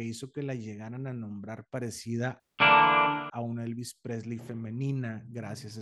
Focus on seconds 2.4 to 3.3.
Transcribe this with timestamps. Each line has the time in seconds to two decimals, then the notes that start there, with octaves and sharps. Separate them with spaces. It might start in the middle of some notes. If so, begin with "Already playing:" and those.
2.60 D3 E3 A#3 D4